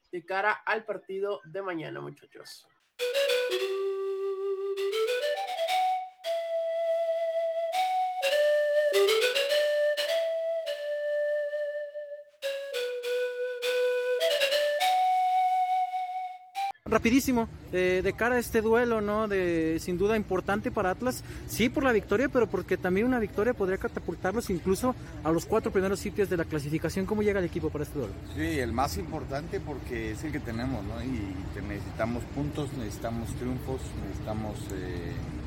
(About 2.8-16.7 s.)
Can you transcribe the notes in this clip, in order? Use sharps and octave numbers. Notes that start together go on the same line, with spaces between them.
B4
C#5
B4
F#4
G4
G4
A4
B4
D5
G5
F#5
E5
F#5
E5
F#5
C#5
D5
G4
A4
B4
C#5
D5
D5
E5
D5
C#5
B4
B4
B4
E5
D5
C#5
D5
F#5
G5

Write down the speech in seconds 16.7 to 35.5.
Rapidísimo, eh, de cara a este duelo, ¿no? De sin duda importante para Atlas, sí por la victoria, pero porque también una victoria podría catapultarlos incluso a los cuatro primeros sitios de la clasificación. ¿Cómo llega el equipo para este duelo? Sí, el más importante porque es el que tenemos, ¿no? Y necesitamos puntos, necesitamos triunfos, necesitamos eh,